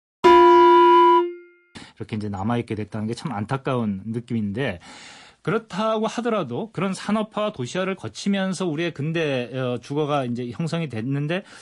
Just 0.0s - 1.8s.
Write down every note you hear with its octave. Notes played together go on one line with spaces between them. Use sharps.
F4 B5